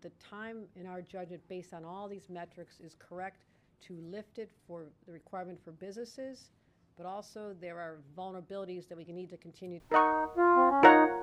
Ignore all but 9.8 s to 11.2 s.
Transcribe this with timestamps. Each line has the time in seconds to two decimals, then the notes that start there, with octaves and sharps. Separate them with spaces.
9.92 D#4 A#4 D#5 F#5 C#6
10.37 F4
10.56 C4
10.70 C#4
10.83 D#4 F4 A#4 C#5 F#5 A#5